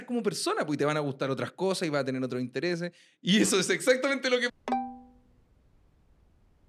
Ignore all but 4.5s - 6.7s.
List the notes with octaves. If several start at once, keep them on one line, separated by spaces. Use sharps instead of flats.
B3 G5